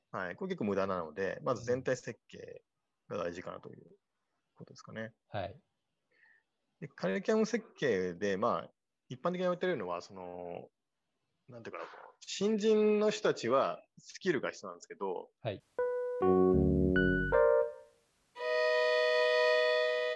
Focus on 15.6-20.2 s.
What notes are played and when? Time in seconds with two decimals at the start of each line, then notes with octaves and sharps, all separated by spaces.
15.79 B4
16.22 F#2 F#4
16.54 D2
16.95 G1 F#6
17.32 A#4 C5 D5
18.40 B4 D#5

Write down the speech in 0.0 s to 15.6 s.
はい。これ結構無駄なので、まず全体設計が大事かなということですかね。はい。でカリキュラム設計で、まあ、一般的に言われてるのは、その、なんていうかな、新人の人たちはスキルが必要なんですけど、はい。